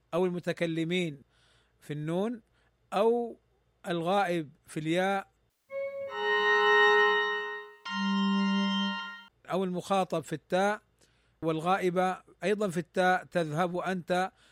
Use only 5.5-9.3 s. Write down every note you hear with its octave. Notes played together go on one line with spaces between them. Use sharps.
C#5
G#4 A#5 C6 E6 F#6 A#6
G3 A#5 C6 F6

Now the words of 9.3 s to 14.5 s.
أو المخاطب في التاء والغائبة أيضا في التاء تذهب أنت